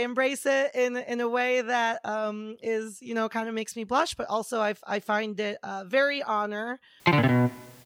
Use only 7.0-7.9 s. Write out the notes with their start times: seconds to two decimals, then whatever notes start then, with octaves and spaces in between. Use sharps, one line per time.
7.07 F3
7.13 D3
7.18 A#2
7.24 C3
7.29 B2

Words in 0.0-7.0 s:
embrace it in in a way that um, is, you know, kind of makes me blush, but also I, I find it uh, very honor